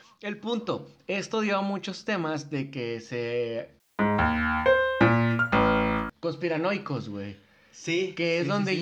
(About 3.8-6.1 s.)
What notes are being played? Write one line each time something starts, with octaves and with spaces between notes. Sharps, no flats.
G#2
D#2
C5
A#2
F6
A1